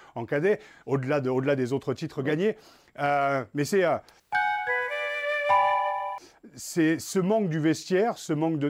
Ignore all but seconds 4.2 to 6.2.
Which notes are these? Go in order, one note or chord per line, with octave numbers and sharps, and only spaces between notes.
F#5 G#5 G6
B4 G#6
D5
G5 G#5 B5